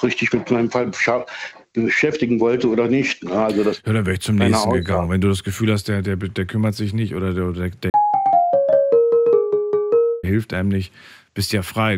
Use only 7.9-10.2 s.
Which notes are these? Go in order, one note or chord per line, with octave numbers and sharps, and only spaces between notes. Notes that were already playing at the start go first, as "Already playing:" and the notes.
G#5
G5
G5
F5
C#5
D#5
C#5
A#4
A#4
A#4
G#4
G#4
G#4
A#4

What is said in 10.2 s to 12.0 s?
hilft einem nicht, bist ja frei.